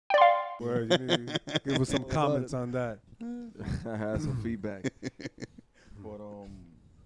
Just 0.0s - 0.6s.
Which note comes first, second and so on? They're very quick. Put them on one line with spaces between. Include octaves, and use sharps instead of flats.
G5 D5 C6 F5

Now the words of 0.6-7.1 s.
Word, you need give us some comments on that. I had some feedback, but um,